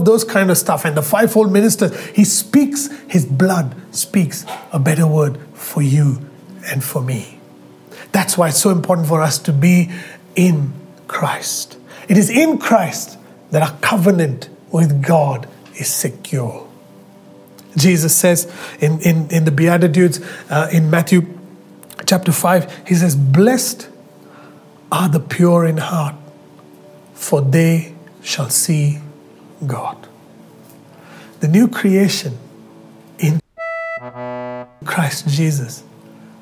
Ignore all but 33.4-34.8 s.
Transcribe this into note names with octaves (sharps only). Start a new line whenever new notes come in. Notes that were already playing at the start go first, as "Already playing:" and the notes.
E5
B2
B2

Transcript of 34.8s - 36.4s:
Christ Jesus